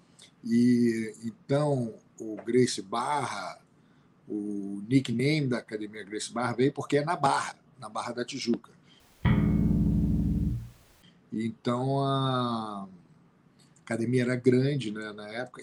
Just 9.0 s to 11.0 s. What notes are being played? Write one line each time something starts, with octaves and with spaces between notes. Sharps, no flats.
D#1 A#1 G#2 G#3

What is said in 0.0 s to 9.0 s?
E então o Grace Barra, o nickname da academia Grace Barra veio porque é na Barra, na Barra da Tijuca.